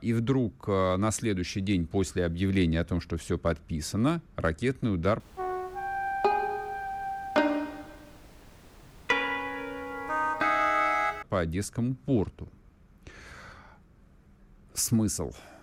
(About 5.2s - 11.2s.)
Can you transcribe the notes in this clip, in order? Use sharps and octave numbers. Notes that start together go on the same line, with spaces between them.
F#4
G5
G#4
D4 D#4
C#4 A#4 B4
D#4
D#4 G#4 E5 F#5